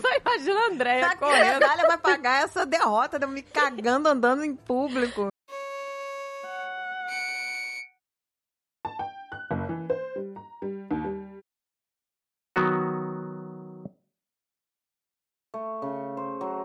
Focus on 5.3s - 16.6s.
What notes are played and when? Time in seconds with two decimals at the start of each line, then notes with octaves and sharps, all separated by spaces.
5.50 C#5
6.47 F#5
7.09 C#7 D7
8.85 A5
8.99 G5
9.32 F#6
9.51 F#1
9.69 E3
9.90 C5
10.16 G3
10.36 A#5
10.62 G3
10.91 D#2
11.04 G3
12.56 D#3 F#3 B3 F#4
15.54 A3
15.82 C#3
16.17 C5
16.41 F#3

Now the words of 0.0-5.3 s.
Só imagina a Andréia Tá que correndo. medalha vai pagar essa derrota de eu me cagando andando em público.